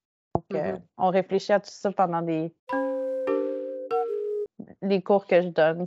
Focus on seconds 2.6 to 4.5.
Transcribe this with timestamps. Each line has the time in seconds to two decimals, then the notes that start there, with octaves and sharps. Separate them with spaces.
2.69 C#4 C5 B5
3.27 D4 G4 A#4
3.91 A#4 F#5
4.08 G#4